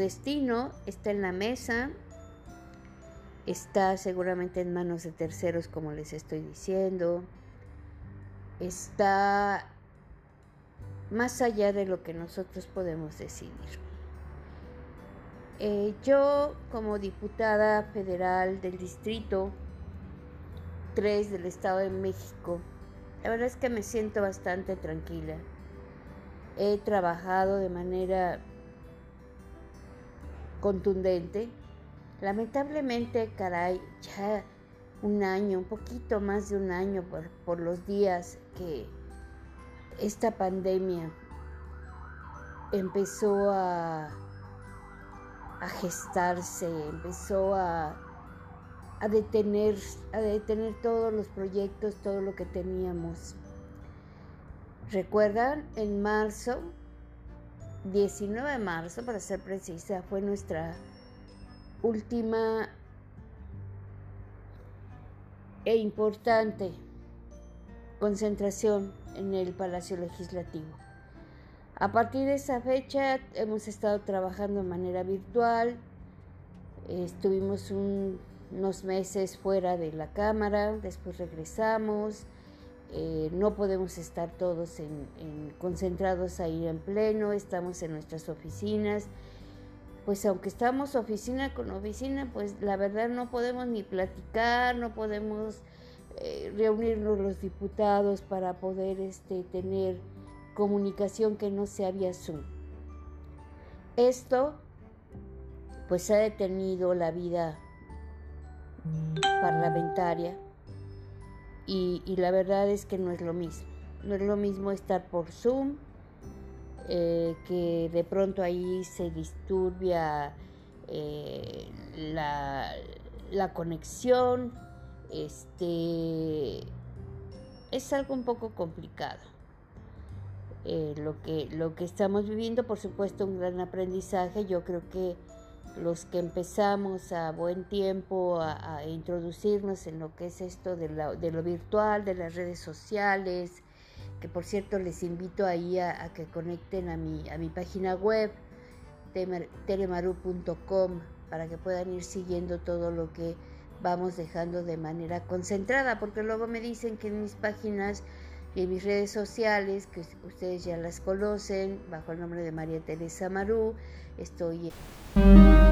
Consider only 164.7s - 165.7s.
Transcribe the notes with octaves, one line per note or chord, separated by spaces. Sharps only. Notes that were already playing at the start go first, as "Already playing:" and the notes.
G1 G3
D#4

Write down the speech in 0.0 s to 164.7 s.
destino está en la mesa, está seguramente en manos de terceros, como les estoy diciendo, está más allá de lo que nosotros podemos decidir. Eh, yo como diputada federal del Distrito 3 del Estado de México, la verdad es que me siento bastante tranquila. He trabajado de manera contundente. Lamentablemente, caray, ya un año, un poquito más de un año por, por los días que esta pandemia empezó a, gestarse, empezó a detener, a detener todos los proyectos, todo lo que teníamos. ¿Recuerdan? En marzo, 19 de marzo, para ser precisa, fue nuestra última e importante concentración en el Palacio Legislativo. A partir de esa fecha hemos estado trabajando de manera virtual, estuvimos un unos meses fuera de la cámara, después regresamos, eh, no podemos estar todos en, concentrados ahí en pleno, estamos en nuestras oficinas. Pues aunque estamos oficina con oficina, pues la verdad no podemos ni platicar, no podemos eh, reunirnos los diputados para poder este, tener comunicación que no sea vía Zoom. Esto pues ha detenido la vida parlamentaria y, la verdad es que no es lo mismo. No es lo mismo estar por Zoom, eh, que de pronto ahí se disturbia eh, la, la, conexión. Este es algo un poco complicado. Eh, lo, que, lo que estamos viviendo, por supuesto, un gran aprendizaje. Yo creo que los que empezamos a buen tiempo a, introducirnos en lo que es esto de, lo virtual, de las redes sociales, que por cierto les invito ahí a, que conecten a mi, a mi página web, telemaru.com, para que puedan ir siguiendo todo lo que vamos dejando de manera concentrada, porque luego me dicen que en mis páginas y en mis redes sociales, que ustedes ya las conocen, bajo el nombre de María Teresa Marú. Estoy